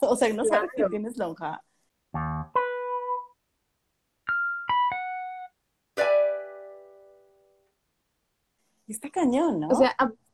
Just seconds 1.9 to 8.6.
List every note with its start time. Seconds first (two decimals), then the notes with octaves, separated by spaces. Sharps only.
2.14 D#2
2.55 B4
4.29 F6
4.69 B5
4.92 F#5
5.97 G4 B4 D5 E5 G#5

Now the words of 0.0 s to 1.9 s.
O sea, no sabe que tienes lonja.